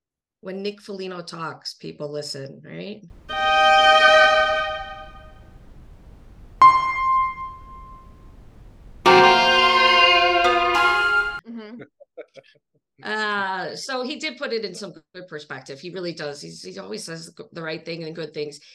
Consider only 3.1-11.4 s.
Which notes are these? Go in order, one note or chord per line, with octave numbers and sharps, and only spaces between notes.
D#5 G5
C6
A3 A#3 C4 F#4 C5
F4
B3
G#4 F6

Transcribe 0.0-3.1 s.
when nick foligno talks people listen right?